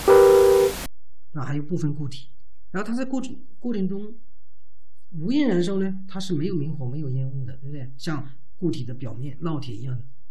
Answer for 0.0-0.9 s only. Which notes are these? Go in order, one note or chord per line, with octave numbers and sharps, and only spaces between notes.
G4 A#4 B4